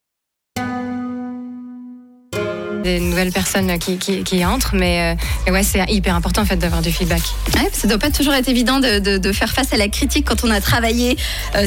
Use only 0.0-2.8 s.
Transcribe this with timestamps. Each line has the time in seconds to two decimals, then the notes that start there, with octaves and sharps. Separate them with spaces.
0.56 B3
2.33 F3 G#3